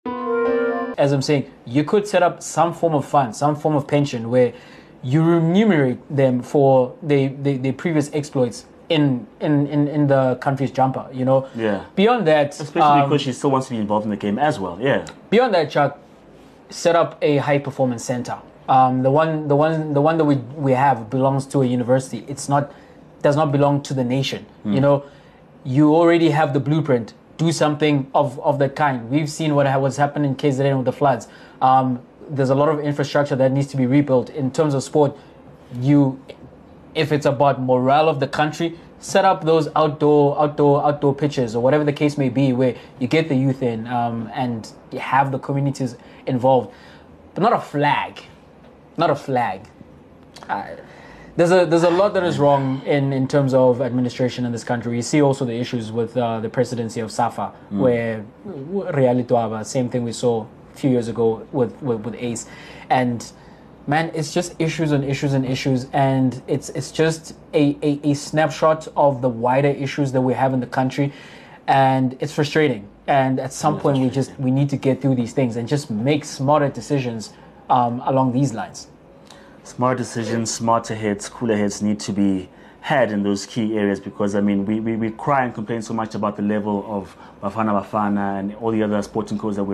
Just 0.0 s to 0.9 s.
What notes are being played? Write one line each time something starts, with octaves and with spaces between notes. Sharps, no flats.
B3 F4
A#4
C4 D5
F4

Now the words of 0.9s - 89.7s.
As I'm saying, you could set up some form of fund, some form of pension where you remunerate them for their, their, their previous exploits in in in, in the country's jumper. You know. Yeah. Beyond that, Especially um, because she still wants to be involved in the game as well. Yeah. beyond that, Chuck, set up a high performance center. Um, the one, the one, the one that we we have belongs to a university. It's not does not belong to the nation. You know, you already have the blueprint. Do something of of that kind. We've seen what ha- what's happened in KZN with the floods. Um, there's a lot of infrastructure that needs to be rebuilt in terms of sport. You if it's about morale of the country, set up those outdoor, outdoor, outdoor pitches or whatever the case may be, where you get the youth in um, and you have the communities involved, but not a flag, not a flag. I there's a there's a lot that is wrong in, in terms of administration in this country. You see also the issues with uh, the presidency of SAFA, where Ria Ledwaba, same thing we saw a few years ago with, with, with Ace, and man, it's just issues and issues and issues, and it's it's just a, a, a snapshot of the wider issues that we have in the country, and it's frustrating. And at some point, we just we need to get through these things and just make smarter decisions um, along these lines. smart decisions, smarter heads, cooler heads need to be had in those key areas because I mean we, we, we cry and complain so much about the level of Bafana Bafana and all the other sporting codes that we're